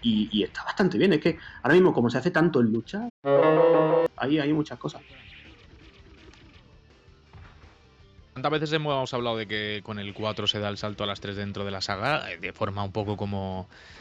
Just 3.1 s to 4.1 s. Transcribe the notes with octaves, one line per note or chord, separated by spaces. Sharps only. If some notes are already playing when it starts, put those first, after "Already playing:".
C#3
E3
D#3
E3
D#3
E3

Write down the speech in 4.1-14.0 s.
ahí hay muchas cosas. ¿Cuántas veces hemos hablado de que con el 4 se da el salto a las 3 dentro de la saga? Eh, De forma un poco como.